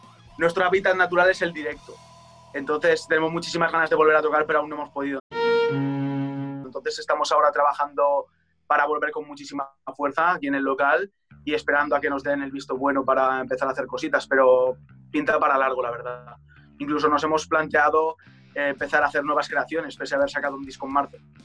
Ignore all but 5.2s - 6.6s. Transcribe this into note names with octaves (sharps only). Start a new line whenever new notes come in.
A#4
C#3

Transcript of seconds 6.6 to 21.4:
Entonces estamos ahora trabajando para volver con muchísima fuerza aquí en el local y esperando a que nos den el visto bueno para empezar a hacer cositas, pero pinta para largo, la verdad. Incluso nos hemos planteado empezar a hacer nuevas creaciones, pese a haber sacado un disco en marzo,